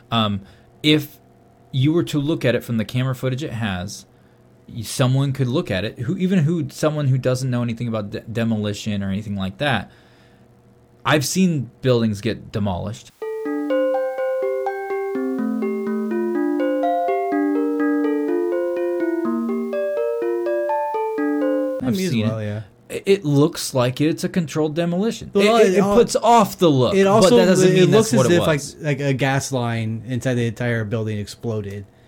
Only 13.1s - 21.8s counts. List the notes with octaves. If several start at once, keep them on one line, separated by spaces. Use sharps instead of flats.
A4
D4
C5
G5
C5
G4
G5
G4
C4
A3
G4
A3
F4
D4
C5
F5
G4
D4
A#4
D4
A4
F4
C5
F4
E4
A#3
G4
D5
A#4
F4
D5
A5
A4
D4
C5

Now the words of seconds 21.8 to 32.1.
I've seen well, it. yeah. It- It looks like it's a controlled demolition. Well, it, it, it it al- puts off the look. It also but that doesn't it mean looks that's what as it if was. like like a gas line inside the entire building exploded,